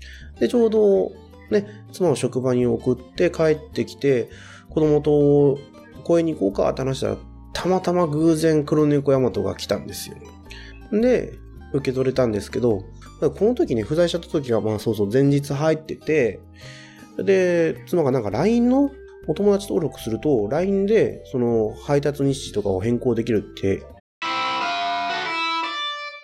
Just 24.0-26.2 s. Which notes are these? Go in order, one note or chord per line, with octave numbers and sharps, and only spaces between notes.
C4 E4
B4 F5
F#4 A4
E4
D5